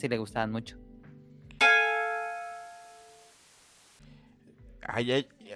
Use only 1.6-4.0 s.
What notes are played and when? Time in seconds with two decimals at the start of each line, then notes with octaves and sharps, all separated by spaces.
1.61 A4 F5 G#5